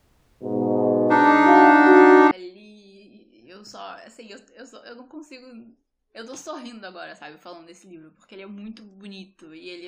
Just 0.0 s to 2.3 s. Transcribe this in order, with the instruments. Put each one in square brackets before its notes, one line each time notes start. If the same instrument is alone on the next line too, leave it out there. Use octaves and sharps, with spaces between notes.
[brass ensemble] G#2 B2
[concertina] D4 D#4
[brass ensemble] E4 F#4 F5
F#4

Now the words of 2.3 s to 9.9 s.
ali. Eu só, assim, eu, eu, só, eu não consigo eu tô sorrindo agora, sabe, falando desse livro, porque ele é muito bonito e ele